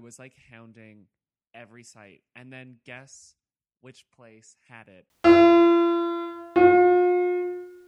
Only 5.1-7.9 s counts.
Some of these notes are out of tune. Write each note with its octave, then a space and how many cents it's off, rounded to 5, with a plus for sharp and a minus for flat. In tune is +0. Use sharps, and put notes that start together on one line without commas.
F4 -45
F4 +40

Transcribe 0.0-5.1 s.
was like hounding every site, and then guess which place had it?